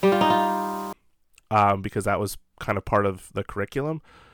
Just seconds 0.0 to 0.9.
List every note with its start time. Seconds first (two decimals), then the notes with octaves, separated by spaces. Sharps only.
0.03 G3 G4
0.12 F4
0.21 D#4
0.30 F4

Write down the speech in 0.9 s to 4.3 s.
um, because that was kind of part of the curriculum.